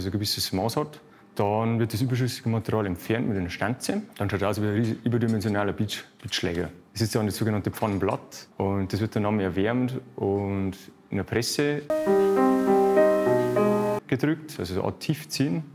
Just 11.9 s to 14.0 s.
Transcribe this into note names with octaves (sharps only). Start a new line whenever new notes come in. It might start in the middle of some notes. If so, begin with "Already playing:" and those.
Already playing: D#4
G3
C4
G3
D#4
B2
G#3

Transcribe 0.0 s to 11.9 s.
ein gewisses Maß hat. Dann wird das überschüssige Material entfernt mit einer Stanze. Dann schaut es aus wie ein überdimensionaler Beach, Beachschläger. Das ist dann das sogenannte Pfannenblatt. Und das wird dann einmal erwärmt und in eine Presse